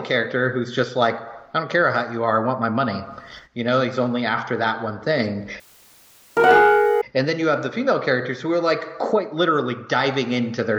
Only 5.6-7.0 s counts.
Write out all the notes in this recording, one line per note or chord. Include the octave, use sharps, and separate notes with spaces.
A#4
F#5
G#4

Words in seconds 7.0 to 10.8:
And then you have the female characters who are like quite literally diving into their